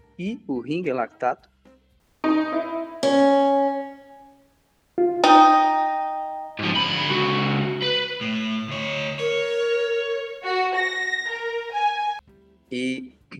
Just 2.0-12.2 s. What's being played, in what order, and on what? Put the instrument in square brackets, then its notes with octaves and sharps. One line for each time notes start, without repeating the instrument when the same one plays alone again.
[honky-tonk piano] D#4
E4
[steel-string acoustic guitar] C#4
[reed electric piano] F4
[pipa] D#4 [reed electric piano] G5
[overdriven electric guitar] G#2 F3
D3 B5
C#2 F#4
B4
A2
D2 C#5
[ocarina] A#4 [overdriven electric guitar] C#5
[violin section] F#4
A#6
A#4
G#5